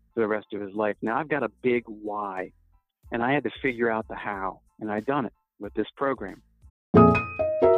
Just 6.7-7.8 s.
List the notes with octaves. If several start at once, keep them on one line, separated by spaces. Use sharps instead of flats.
F2 A#2 G#4 E5 G#5 D#6
D#7
D#5
F#4 A#4 E5